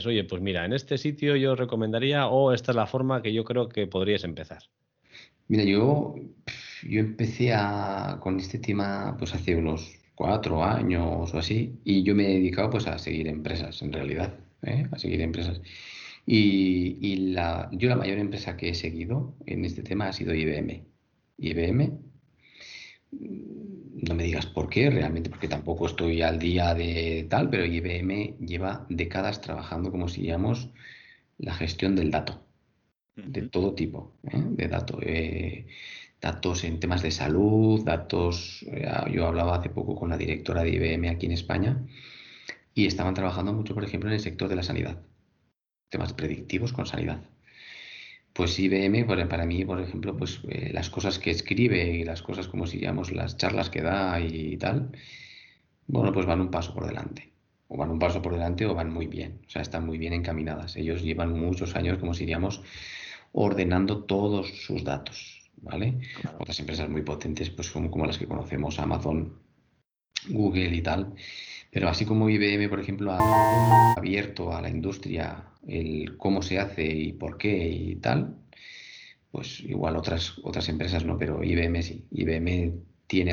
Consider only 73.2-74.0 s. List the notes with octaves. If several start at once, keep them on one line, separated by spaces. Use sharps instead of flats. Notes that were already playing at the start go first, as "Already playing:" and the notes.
Already playing: A2 A5 C6
G5 A#5
A#2
G5 A#5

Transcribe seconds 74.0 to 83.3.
abierto a la industria el cómo se hace y por qué y tal, pues igual otras, otras empresas no, pero IBM sí. IBM tiene